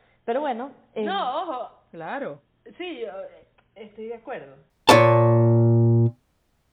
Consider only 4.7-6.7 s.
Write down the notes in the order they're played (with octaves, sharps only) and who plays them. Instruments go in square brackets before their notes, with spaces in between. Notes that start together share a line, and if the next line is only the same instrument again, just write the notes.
[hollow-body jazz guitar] A#2 C#5 A5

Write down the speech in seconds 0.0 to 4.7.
Pero bueno. Eh, no, ojo. Claro. Sí, yo estoy de acuerdo.